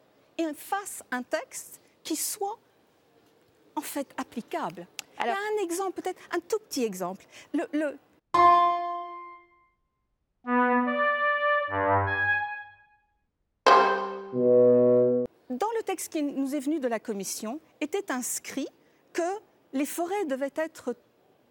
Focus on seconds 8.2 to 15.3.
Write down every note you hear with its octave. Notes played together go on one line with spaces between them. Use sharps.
F4 C6
B3
D5
G2
G#5
G3 C5
B2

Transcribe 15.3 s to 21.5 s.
dans le texte qui nous est venu de la Commission, était inscrit que les forêts devaient être